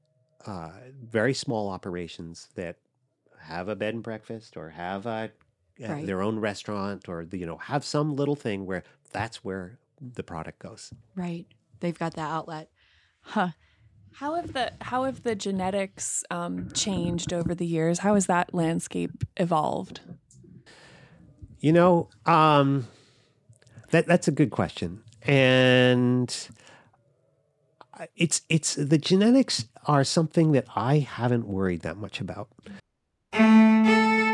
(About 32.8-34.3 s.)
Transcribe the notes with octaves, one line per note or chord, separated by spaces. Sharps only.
A3
A4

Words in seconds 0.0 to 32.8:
uh, very small operations that have a bed and breakfast or have a uh, Right. their own restaurant or you know have some little thing where that's where the product goes. right. They've got that outlet. Huh. How have the how have the genetics um, changed over the years? How has that landscape evolved? You know, um, that that's a good question, and it's it's the genetics are something that I haven't worried that much about.